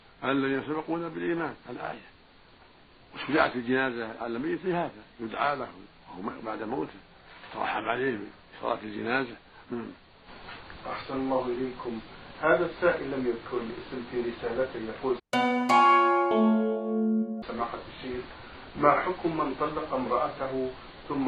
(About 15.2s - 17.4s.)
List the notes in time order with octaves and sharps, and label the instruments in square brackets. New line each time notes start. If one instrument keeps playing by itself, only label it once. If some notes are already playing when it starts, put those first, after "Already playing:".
[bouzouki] B3
F4 C#5 G#5
[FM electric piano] A3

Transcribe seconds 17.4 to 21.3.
سماحة الشيخ ما حكم من طلق امرأته ثم